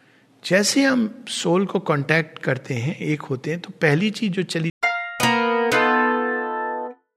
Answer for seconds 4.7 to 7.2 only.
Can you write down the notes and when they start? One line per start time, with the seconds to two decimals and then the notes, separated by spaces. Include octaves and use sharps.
4.83 F5 A#5 F6
5.20 A#3 B3
5.72 B3 D#4 F4 A4